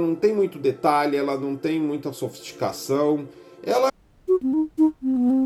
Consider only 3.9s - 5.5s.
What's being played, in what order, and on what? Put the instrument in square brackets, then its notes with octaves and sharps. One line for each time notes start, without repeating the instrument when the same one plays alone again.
[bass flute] F#4
C4
D#4
D#4
C4
B3
C4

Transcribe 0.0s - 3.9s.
não tem muito detalhe, ela não tem muita sofisticação. Ela